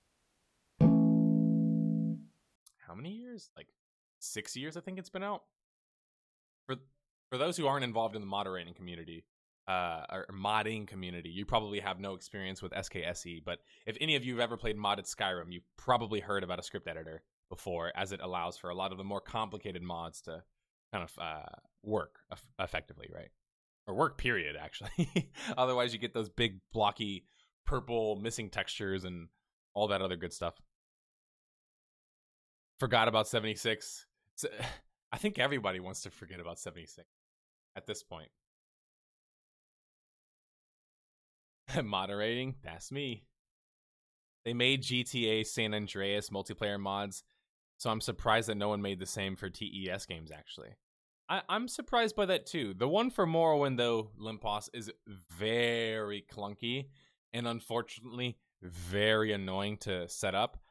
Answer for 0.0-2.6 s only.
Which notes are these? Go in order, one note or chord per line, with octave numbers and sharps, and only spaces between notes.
E3 A3 C#4